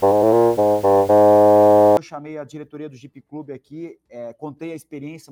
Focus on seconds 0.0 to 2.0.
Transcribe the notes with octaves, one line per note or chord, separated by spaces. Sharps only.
G2
G#2
A2
A#2
G#2
G2
G#2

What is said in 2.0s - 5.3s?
eu chamei a diretoria do Jeep Clube aqui, é, contei a experiência,